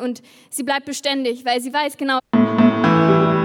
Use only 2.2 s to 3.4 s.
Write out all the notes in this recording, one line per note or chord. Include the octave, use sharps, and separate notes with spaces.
A2
A2
E3
G3